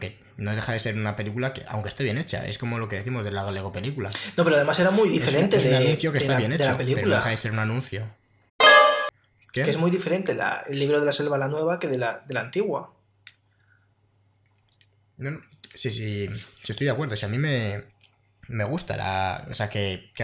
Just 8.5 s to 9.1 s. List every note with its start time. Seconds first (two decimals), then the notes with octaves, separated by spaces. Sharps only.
8.60 C5
8.63 D#5
8.66 G#5
8.69 D5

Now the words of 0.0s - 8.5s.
que no deja de ser una película que, aunque esté bien hecha, es como lo que decimos de la Lego película. No, pero además era muy diferente. Es, un anuncio que está bien hecho, pero no deja de ser un anuncio.